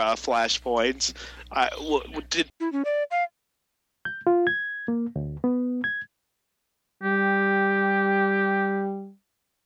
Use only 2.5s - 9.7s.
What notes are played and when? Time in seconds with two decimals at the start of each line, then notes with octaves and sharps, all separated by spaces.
2.60 E4
2.72 C#4
2.85 D5
3.11 F5
4.05 G6
4.27 F4
4.47 G#6
4.88 A#3
5.16 D2
5.44 B3
5.84 G#6
7.03 G3 G4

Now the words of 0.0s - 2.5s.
uh, Flashpoint, I, w- did